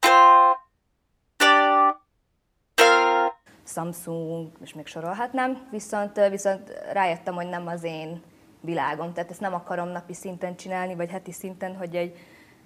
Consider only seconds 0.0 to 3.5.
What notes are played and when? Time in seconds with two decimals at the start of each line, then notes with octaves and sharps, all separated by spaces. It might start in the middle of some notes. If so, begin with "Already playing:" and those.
0.03 C4 F4 A4 C5
1.40 D4 G4 D5
2.78 C4 F4 A#4 F5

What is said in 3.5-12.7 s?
Samsung, és még sorolhatnám, viszont, viszont rájöttem, hogy nem az én világom, tehát ezt nem akarom napi szinten csinálni, vagy heti szinten, hogy egy,